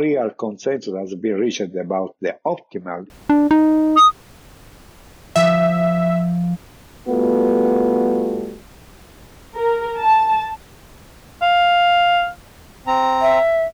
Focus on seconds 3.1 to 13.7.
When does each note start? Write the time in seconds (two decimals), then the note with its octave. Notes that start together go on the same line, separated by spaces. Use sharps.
3.30 D4
3.51 D#4
3.96 D#6
5.36 F3 E5
7.07 G3 A3 B3 F4 F#4
9.56 A#4
9.99 A5
11.42 F5
12.87 C4 A#5
13.22 E5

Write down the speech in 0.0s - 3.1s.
real consensus has been reached about the optimal